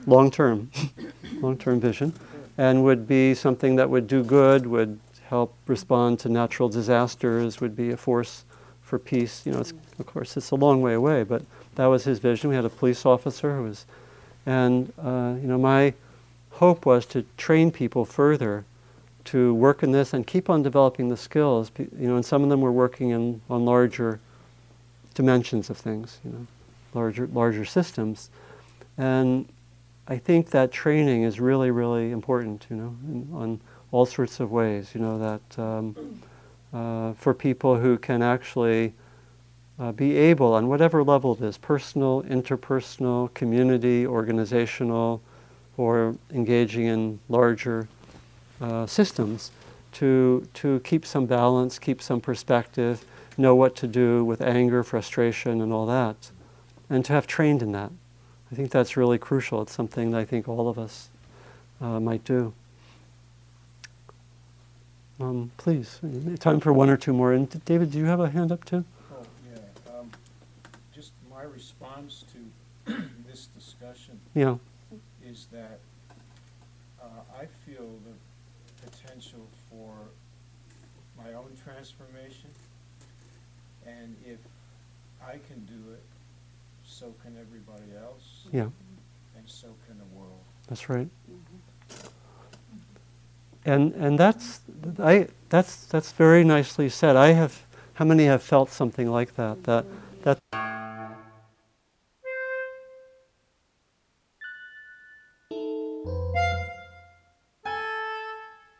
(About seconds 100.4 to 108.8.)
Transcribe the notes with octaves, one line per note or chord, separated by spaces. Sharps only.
A2
C5
F#6 A6
D#4 E4 A4
F2 B4 C5
F5
A4 G#5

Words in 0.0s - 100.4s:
long term, long term vision, and would be something that would do good, would help respond to natural disasters, would be a force for peace. You know, of course, it's a long way away, but that was his vision. We had a police officer who was, and uh, you know, my hope was to train people further to work in this and keep on developing the skills. You know, and some of them were working in on larger dimensions of things, you know, larger larger systems, and I think that training is really really important, you know, in, on all sorts of ways. You know that um, uh, for people who can actually uh, be able, on whatever level it is, personal, interpersonal, community, organizational, or engaging in larger uh, systems, to to keep some balance, keep some perspective, know what to do with anger, frustration, and all that, and to have trained in that. I think that's really crucial. It's something that I think all of us uh, might do. Um, please, time for one or two more. And David, do you have a hand up too? Oh, yeah, um, just my response to this discussion Yeah. is that, uh, I feel the potential for my own transformation, and if I can do it, so can everybody else, Yeah. and so can the world. That's right. And and that's I that's that's very nicely said. I have how many have felt something like that that that